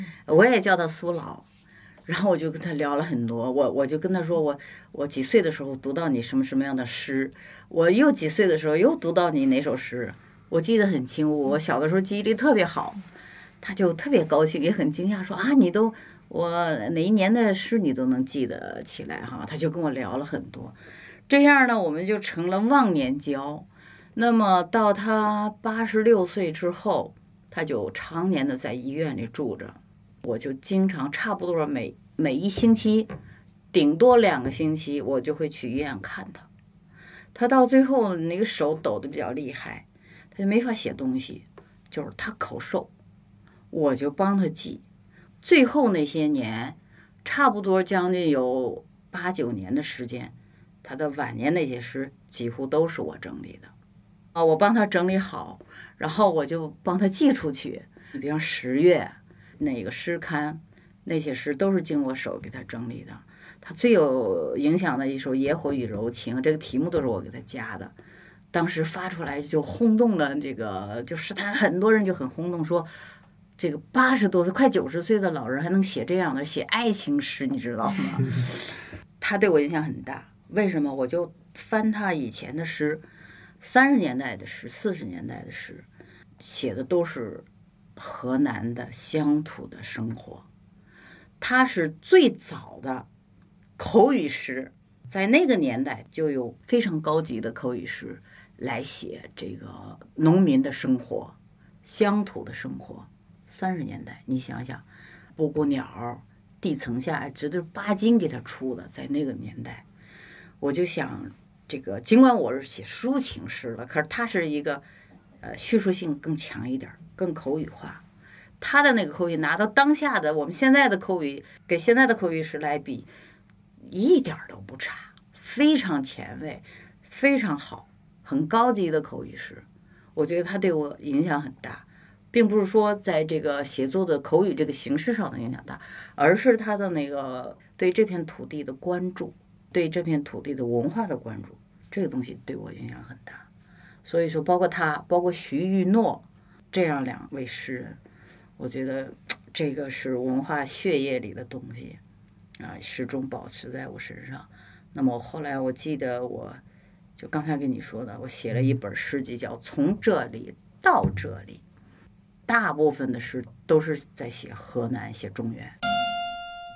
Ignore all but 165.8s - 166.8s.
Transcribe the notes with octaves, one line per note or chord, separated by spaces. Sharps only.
F5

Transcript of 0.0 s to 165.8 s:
我也叫他苏老。然后我就跟他聊了很多，我我就跟他说，我我几岁的时候读到你什么什么样的诗，我又几岁的时候又读到你哪首诗，我记得很清。我小的时候记忆力特别好，他就特别高兴，也很惊讶，说啊，你都我哪一年的诗你都能记得起来哈。他就跟我聊了很多，这样呢，我们就成了忘年交。那么到他八十六岁之后，他就常年的在医院里住着。我就经常差不多每每一星期，顶多两个星期，我就会去医院看他。他到最后那个手抖得比较厉害，他就没法写东西，就是他口授，我就帮他记。最后那些年，差不多将近有八九年的时间，他的晚年那些诗几乎都是我整理的。啊，我帮他整理好，然后我就帮他寄出去。比方十月。哪个诗刊，那些诗都是经我手给他整理的。他最有影响的一首《野火与柔情》，这个题目都是我给他加的。当时发出来就轰动了，这个就诗坛很多人就很轰动，说这个八十多岁、快九十岁的老人还能写这样的写爱情诗，你知道吗？他对我影响很大。为什么？我就翻他以前的诗，三十年代的诗、四十年代的诗，写的都是。河南的乡土的生活，他是最早的口语诗，在那个年代就有非常高级的口语诗来写这个农民的生活、乡土的生活。三十年代，你想想，布谷鸟、地层下，这都是巴金给他出的。在那个年代，我就想，这个尽管我是写抒情诗了，可是他是一个。呃，叙述性更强一点，更口语化。他的那个口语拿到当下的我们现在的口语，给现在的口语史来比，一点都不差，非常前卫，非常好，很高级的口语史。我觉得他对我影响很大，并不是说在这个写作的口语这个形式上的影响大，而是他的那个对这片土地的关注，对这片土地的文化的关注，这个东西对我影响很大。所以说，包括他，包括徐玉诺这样两位诗人，我觉得这个是文化血液里的东西啊，始终保持在我身上。那么后来，我记得我就刚才跟你说的，我写了一本诗集，叫《从这里到这里》，大部分的诗都是在写河南，写中原。